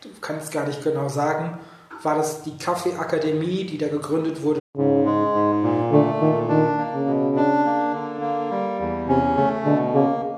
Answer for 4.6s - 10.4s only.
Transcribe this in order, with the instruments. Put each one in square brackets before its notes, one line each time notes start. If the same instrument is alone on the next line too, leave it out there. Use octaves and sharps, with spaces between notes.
[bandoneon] G#2 [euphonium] C#3
[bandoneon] G#3
G#2
A#2
[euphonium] D3 [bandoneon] A3
[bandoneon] A#2 [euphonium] D#3
[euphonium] D#3 [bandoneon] D4
[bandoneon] A#3
[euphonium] C#3
[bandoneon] B2
D4
A#3
D3
A#3
G3
E2
[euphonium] C3 [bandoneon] C#4
[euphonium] C#3 [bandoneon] A3
[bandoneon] B2 [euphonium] D3
[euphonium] C#3 [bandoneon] A#3